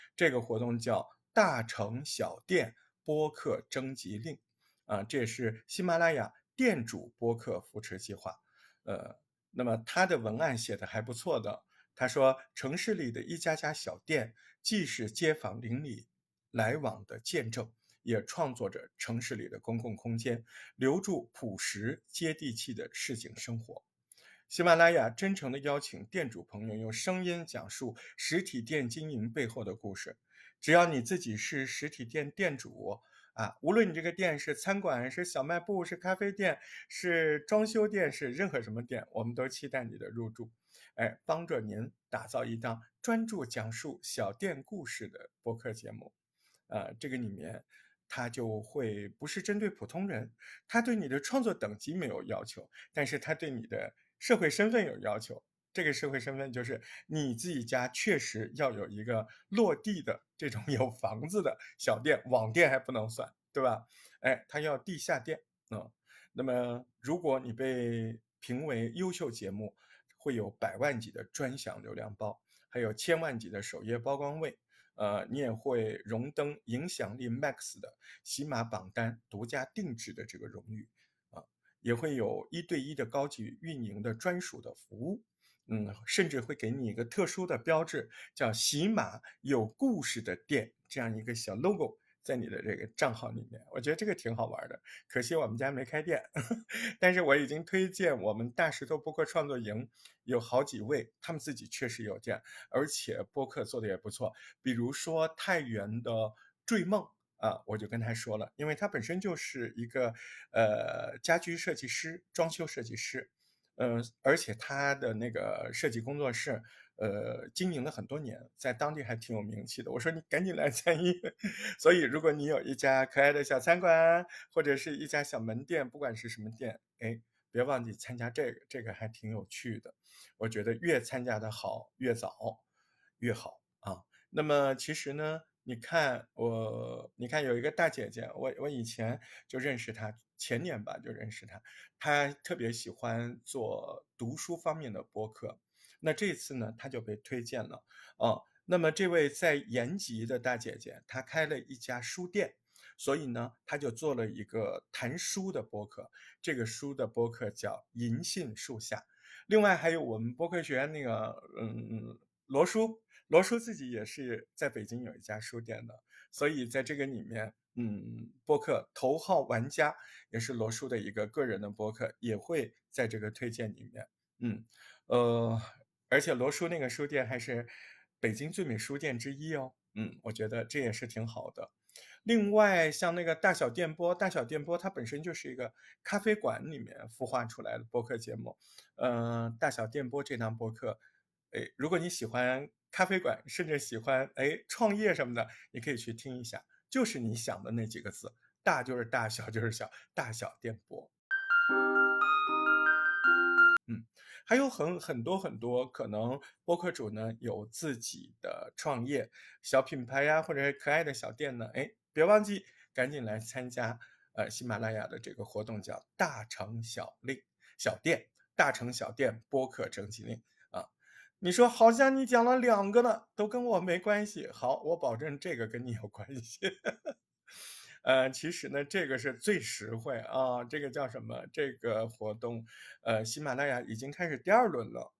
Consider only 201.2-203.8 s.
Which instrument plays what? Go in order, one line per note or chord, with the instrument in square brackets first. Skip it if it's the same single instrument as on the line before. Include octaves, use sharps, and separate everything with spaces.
[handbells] G6
F6
C4 D#4 G4
F6
D#6
C4 D#4 G4 D#6
F6
G6
G6
C4 F4 F6
F6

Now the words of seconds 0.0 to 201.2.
这个活动叫“大城小店播客征集令”啊，这也是喜马拉雅店主播客扶持计划。呃，那么他的文案写的还不错的。他说：“城市里的一家家小店，既是街坊邻里来往的见证，也创作着城市里的公共空间，留住朴实接地气的市井生活。”喜马拉雅真诚地邀请店主朋友用声音讲述实体店经营背后的故事。只要你自己是实体店店主。啊，无论你这个店是餐馆、是小卖部、是咖啡店、是装修店、是任何什么店，我们都期待你的入驻，哎，帮着您打造一档专注讲述小店故事的播客节目。呃，这个里面它就会不是针对普通人，它对你的创作等级没有要求，但是它对你的社会身份有要求。这个社会身份就是你自己家确实要有一个落地的这种 有房子的小店，网店还不能算，对吧？哎，它要地下店啊。那么，如果你被评为优秀节目，会有百万级的专享流量包，还有千万级的首页曝光位。呃，你也会荣登影响力 Max 的 喜马榜单独家定制的这个荣誉啊，也会有一对一的高级运营的专属的服务，嗯，甚至会给你一个特殊的标志，叫喜马有故事的店这样一个小 logo。在你的这个账号里面，我觉得这个挺好玩的。可惜我们家没开店，但是我已经推荐我们大石头播客创作营有好几位，他们自己确实有店，而且播客做的也不错。比如说太原的坠梦啊，我就跟他说了，因为他本身就是一个呃家居设计师、装修设计师。嗯，而且他的那个设计工作室，呃，经营了很多年，在当地还挺有名气的。我说你赶紧来参与。所以，如果你有一家可爱的小餐馆，或者是一家小门店，不管是什么店，哎，别忘记参加这个，这个还挺有趣的。我觉得越参加的好，越早越好啊。那么，其实呢？你看我，你看有一个大姐姐，我我以前就认识她，前年吧就认识她，她特别喜欢做读书方面的播客，那这次呢，她就被推荐了哦。那么这位在延吉的大姐姐，她开了一家书店，所以呢，她就做了一个谈书的播客，这个书的播客叫《银杏树下》，另外还有我们播客学院那个，嗯。罗叔，罗叔自己也是在北京有一家书店的，所以在这个里面，嗯，播客头号玩家也是罗叔的一个个人的播客，也会在这个推荐里面，嗯，呃，而且罗叔那个书店还是北京最美书店之一哦，嗯，我觉得这也是挺好的。另外，像那个大小电波，大小电波它本身就是一个咖啡馆里面孵化出来的播客节目，嗯，大小电波这档播客。哎，如果你喜欢咖啡馆，甚至喜欢哎创业什么的，你可以去听一下，就是你想的那几个字，大就是大，小就是小，大小电波。